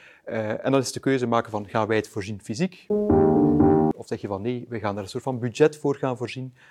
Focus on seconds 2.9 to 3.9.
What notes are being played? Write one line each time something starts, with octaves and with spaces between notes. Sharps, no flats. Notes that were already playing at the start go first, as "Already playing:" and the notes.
Already playing: G#3
D#2
D3
D#2